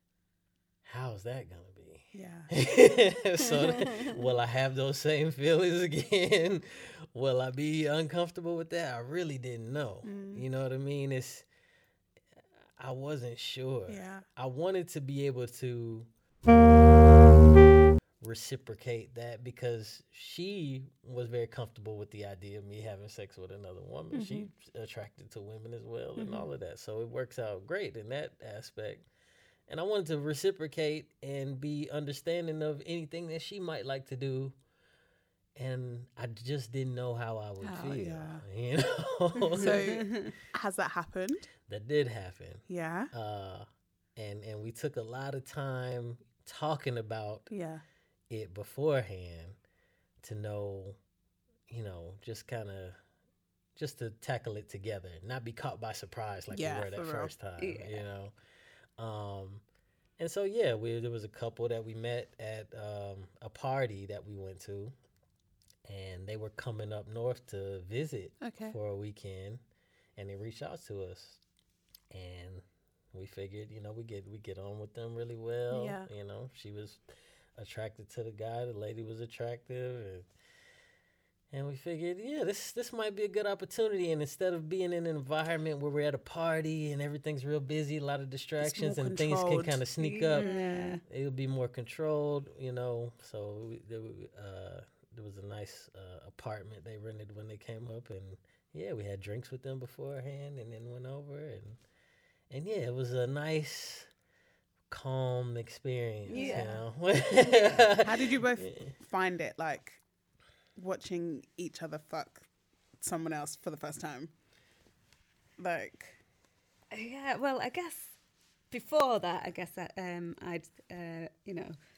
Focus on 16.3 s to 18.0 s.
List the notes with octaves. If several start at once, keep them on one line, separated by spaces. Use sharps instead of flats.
D#2 A#3
G4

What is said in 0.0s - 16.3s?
how's that gonna be? yeah so will I have those same feelings again? will I be uncomfortable with that? I really didn't know. Mm. You know what I mean? It's I wasn't sure. Yeah. I wanted to be able to